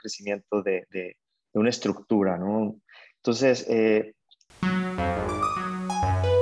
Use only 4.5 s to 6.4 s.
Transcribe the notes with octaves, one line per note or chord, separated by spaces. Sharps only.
F#3
F2
G#1
D6
D#6
F#3
G#5
F#2
B4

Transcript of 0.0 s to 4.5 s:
crecimiento de, una estructura, ¿no? Entonces, eh,